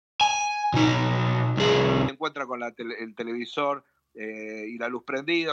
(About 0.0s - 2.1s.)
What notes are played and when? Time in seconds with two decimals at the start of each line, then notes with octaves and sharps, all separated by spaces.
0.21 G#5
0.74 B2 D#4
1.57 C2 G#4